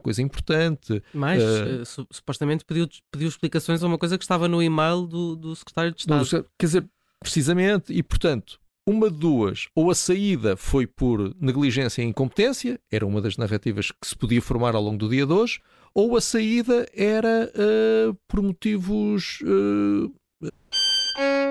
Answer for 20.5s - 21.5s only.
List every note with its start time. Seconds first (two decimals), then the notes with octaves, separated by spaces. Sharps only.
20.73 G6
21.18 C#4